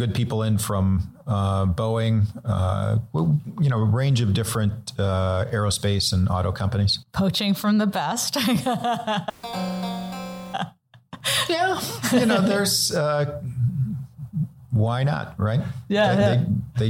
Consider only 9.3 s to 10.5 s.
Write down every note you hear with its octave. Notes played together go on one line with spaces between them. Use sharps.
A#3
A#2 F#3 C4
A#3
C4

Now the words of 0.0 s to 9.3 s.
good people in from uh, Boeing. you know, a range of different aerospace and auto companies. Poaching from the best.